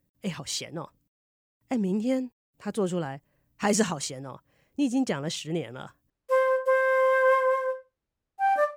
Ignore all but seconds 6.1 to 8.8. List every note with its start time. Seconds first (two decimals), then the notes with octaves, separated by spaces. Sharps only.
6.30 C5
6.66 C5
8.39 G5
8.57 D5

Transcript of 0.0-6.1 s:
哎，好咸哦，哎，明天他做出来。还是好咸哦！你已经讲了十年了，